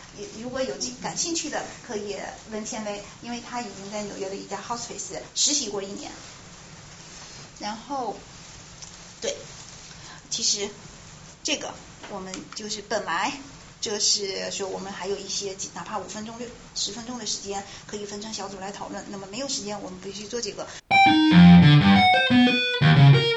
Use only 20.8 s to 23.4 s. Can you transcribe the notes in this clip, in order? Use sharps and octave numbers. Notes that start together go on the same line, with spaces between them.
G5
D#4
F2
D3
G2
F#5
C5
B3
B4
D#2
C#3
A#4